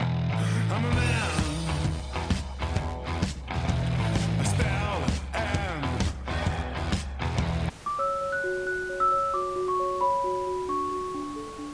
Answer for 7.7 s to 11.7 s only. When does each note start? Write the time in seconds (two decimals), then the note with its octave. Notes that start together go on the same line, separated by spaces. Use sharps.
7.86 D6
7.99 C#5 E6
8.21 C#5
8.32 F#6
8.44 F#4
8.66 F#4 F#6
8.89 C#5
9.00 E6
9.12 C#5
9.34 F#4 D6
9.56 F#4
9.68 C#6
9.79 C#5
10.01 C#5 B5
10.24 F#4
10.47 F#4
10.68 D4 C#6
10.92 F#4
11.14 D4
11.36 A4
11.59 D4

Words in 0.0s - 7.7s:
Caro